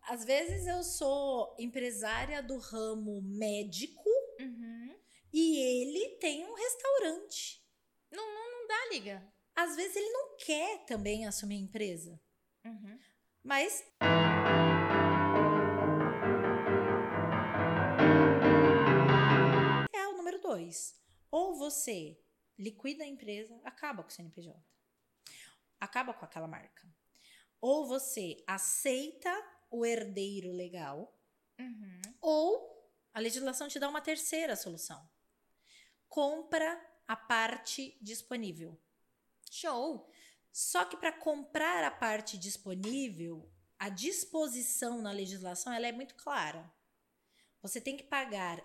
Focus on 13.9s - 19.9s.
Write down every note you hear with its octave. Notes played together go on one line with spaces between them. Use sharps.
G#2 E3
G1
G2 E3
G1
G2 E3
G2
D#3 G#3
G2
D#3 G#3
A#1
G#2 G3 A#3
A#1
G#2 G3 A#3
A#1
G#2 E3
A#1
G#2 E3
G#1
G2 D#3 A#3 C#4
G#1
G2 D#3 A#3 C#4
C#2
C#3 E3 G3
C#2
C#3 E3 G3
C#2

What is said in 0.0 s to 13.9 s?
às vezes eu sou empresária do ramo médico Uhum. e ele tem um restaurante. Não, não, não dá liga. Às vezes ele não quer também assumir a empresa. Uhum. Mas